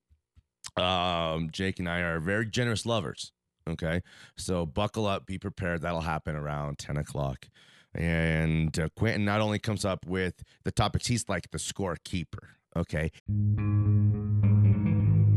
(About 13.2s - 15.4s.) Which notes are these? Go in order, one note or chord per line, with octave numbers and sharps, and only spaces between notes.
G#2
G#2
G#2
G#2
G#2 G3
F#3
G#2
E3
G#2
D#3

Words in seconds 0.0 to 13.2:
um, Jake and I are very generous lovers. Okay. So buckle up, be prepared. That'll happen around 10 o'clock. And uh, Quentin not only comes up with the topics, he's like the scorekeeper. Okay.